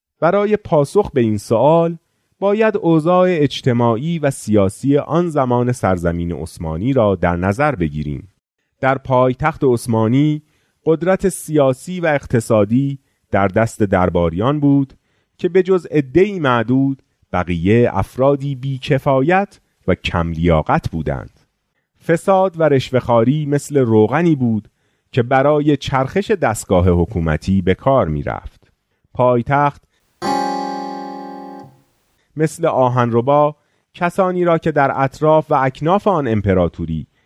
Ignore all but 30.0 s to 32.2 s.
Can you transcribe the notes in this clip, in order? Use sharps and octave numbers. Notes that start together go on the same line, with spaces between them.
F3 G3 C#4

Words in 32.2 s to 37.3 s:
مثل آهنربا کسانی را که در اطراف و اکناف آن امپراتوری